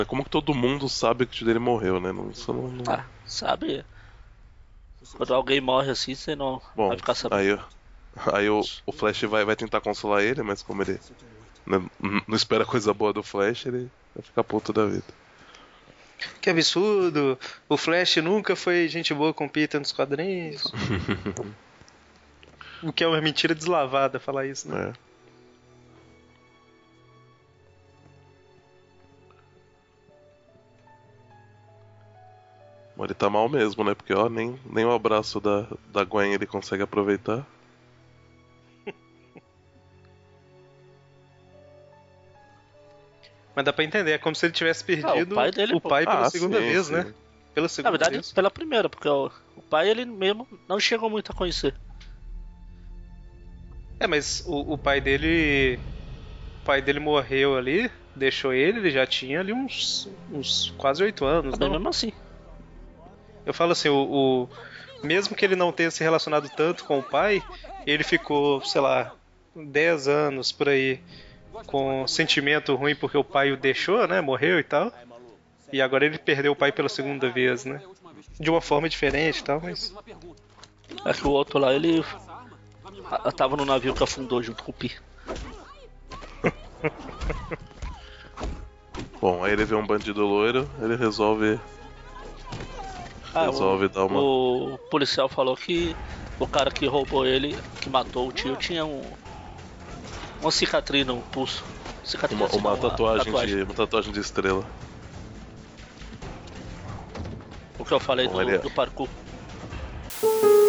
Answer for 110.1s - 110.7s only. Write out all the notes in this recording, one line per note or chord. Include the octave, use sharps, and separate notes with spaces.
A4
G#4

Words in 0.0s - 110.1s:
Como que todo mundo sabe que o tio dele morreu, né? Não, isso não, não- Ah, sabe? Quando alguém morre assim, você não Bom, vai ficar sabendo. aí, aí o, o Flash vai, vai tentar consolar ele, mas como ele não, não espera coisa boa do Flash, ele vai ficar puto da vida. Que absurdo! O Flash nunca foi gente boa com o Peter nos quadrinhos. o que é uma mentira deslavada falar isso, né? É. Mas ele tá mal mesmo, né? Porque ó, nem, nem o abraço da, da Gwen ele consegue aproveitar. Mas dá pra entender, é como se ele tivesse perdido Ah, o pai dele, o pô. pai pela Ah, segunda sim, vez, sim. né? Pela Na segunda verdade, vez. pela primeira, porque o, o pai ele mesmo não chegou muito a conhecer. É, mas o, o pai dele. O pai dele morreu ali, deixou ele, ele já tinha ali uns, uns quase oito anos, Mas não? mesmo assim. Eu falo assim, o, o- mesmo que ele não tenha se relacionado tanto com o pai, ele ficou, sei lá, 10 anos por aí com sentimento ruim porque o pai o deixou, né? Morreu e tal. E agora ele perdeu o pai pela segunda vez, né? De uma forma diferente e tal, mas. É que o outro lá, ele a- a- tava no navio que afundou junto com o Pi. Bom, aí ele vê um bandido loiro, ele resolve. Ah, resolve o, dar uma. o policial falou que o cara que roubou ele, que matou o tio, tinha um uma cicatriz no pulso. Cicatriz Uma, assim, uma não, tatuagem, De, uma tatuagem de estrela. O que eu falei Bom, do, é- do parkour.